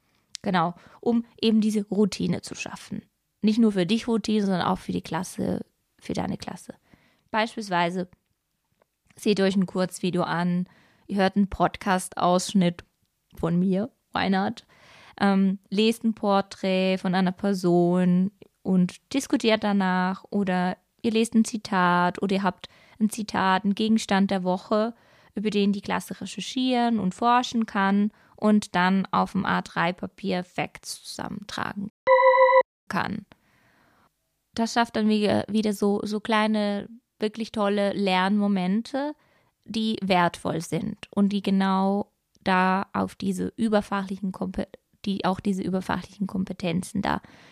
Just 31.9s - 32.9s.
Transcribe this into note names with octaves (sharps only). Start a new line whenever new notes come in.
C5 B5